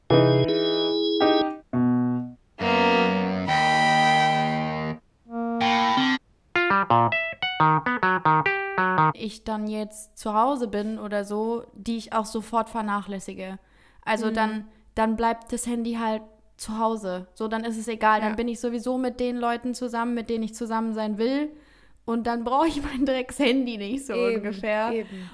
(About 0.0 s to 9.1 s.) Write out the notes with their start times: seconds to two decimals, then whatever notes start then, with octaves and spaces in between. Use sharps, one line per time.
0.10 C3 E3 D#4 G#4
0.49 E4 G#4
1.20 D#4 G4
1.73 B2
2.61 F#2 A#3 B3
3.48 D#2 G5 B5
5.28 A#3
5.61 A2 G5
5.97 D3 C4
6.56 F4
6.70 G3
6.90 A#2
7.12 E5
7.42 F#5
7.60 D#3
7.86 B3
8.03 F#3
8.25 D#3
8.46 G4
8.78 F#3
8.98 D#3